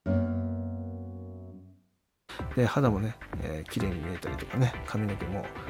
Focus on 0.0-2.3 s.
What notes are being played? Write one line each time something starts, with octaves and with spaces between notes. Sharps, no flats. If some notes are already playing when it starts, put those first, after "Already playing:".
F#2 A#3 B3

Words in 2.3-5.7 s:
で肌もね、えー、綺麗に見えたりとかね髪の毛も